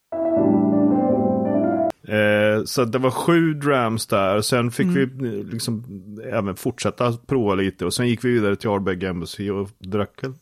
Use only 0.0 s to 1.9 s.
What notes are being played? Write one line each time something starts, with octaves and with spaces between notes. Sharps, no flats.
E4 E5
E4 E5
A2 E3 G3 D4 D5
D4 D5
C4 C5
D5
A2 G3 C4 C5
D4 D5
E4 E5
F4 F5
E4 E5